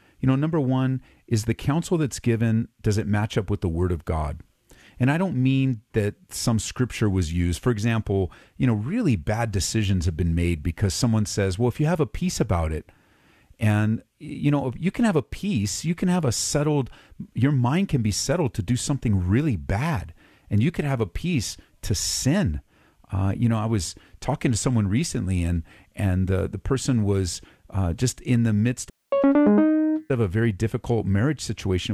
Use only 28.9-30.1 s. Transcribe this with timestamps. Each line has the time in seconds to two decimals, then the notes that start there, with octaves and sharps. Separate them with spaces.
29.12 C#5
29.24 C#4
29.35 D4
29.46 G#3
29.58 D#4